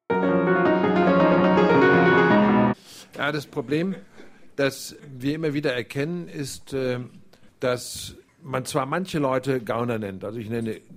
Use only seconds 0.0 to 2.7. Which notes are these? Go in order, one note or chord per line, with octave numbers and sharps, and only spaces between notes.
F#2 A#4
C#4
F3
F3 F#4
F4
F#2 D#4
F#2 G#4
F4
F3
C#4
F3 D#4
C#4
F#2
D#4
F3 G#4
A#4
C#3
F#4
F2 F4
F#4
F2
G#4
C#2 D#4
B2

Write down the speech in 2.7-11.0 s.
Ja, das Problem, das wir immer wieder erkennen, ist, äh, dass man zwar manche Leute Gauner nennt, also ich nenne